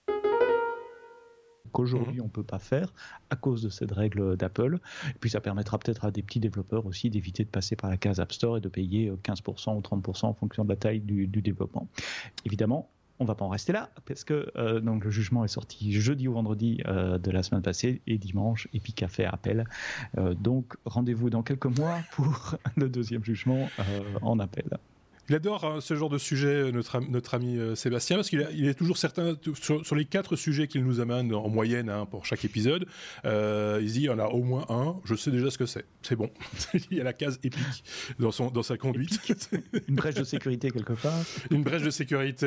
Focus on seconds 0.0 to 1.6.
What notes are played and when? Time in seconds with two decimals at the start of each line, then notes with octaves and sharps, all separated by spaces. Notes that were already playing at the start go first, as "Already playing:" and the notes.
0.08 G#4
0.24 G#4
0.32 A#4
0.41 B4
0.49 A#4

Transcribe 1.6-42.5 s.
qu'aujourd'hui mhm. on peut pas faire à cause de cette règle d'Apple. Et puis ça permettra peut-être à des petits développeurs aussi d'éviter de passer par la case App Store et de payer 15% ou 30% en fonction de la taille du, du développement. Évidemment, on va pas en rester là parce que euh, donc le jugement est sorti jeudi ou vendredi euh, de la semaine passée et dimanche Epic a fait appel. Euh, donc rendez-vous dans quelques mois pour le deuxième jugement en appel. Il adore hein, ce genre de sujet, notre, notre ami euh, Sébastien, parce qu'il il est toujours certain, sur, les quatre sujets qu'il nous amène en moyenne hein, pour chaque épisode, euh, il dit il y en a au moins un, je sais déjà ce que c'est. C'est bon. il y a la case épique dans, son, dans sa conduite. Une brèche de sécurité quelque part. Une brèche de sécurité.